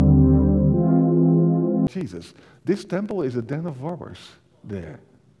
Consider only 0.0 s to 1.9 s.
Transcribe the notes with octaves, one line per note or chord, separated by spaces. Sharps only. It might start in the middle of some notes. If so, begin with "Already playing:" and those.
Already playing: D#2 D3 G3 C4
D#2 D3 G3 C4
E3 G#3 C4 F4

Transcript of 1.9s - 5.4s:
Jesus. This temple is a den of robbers there.